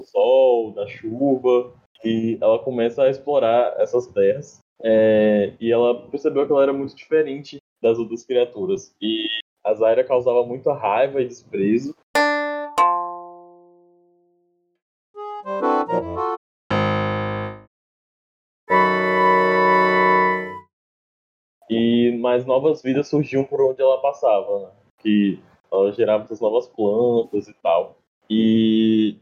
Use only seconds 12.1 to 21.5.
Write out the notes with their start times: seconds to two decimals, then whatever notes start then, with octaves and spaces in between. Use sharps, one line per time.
12.15 D4
12.78 F3
15.15 G#4
15.45 G3 C5
15.62 C4 D4 E4 F#4 A4 B4
15.89 A#2 D#3 F3 F#3 A#4 A#5
16.00 F2 E4
16.16 F4 F#4 A4
16.70 G#1
18.70 F#2 D#3 F#3 F#4 A4 B5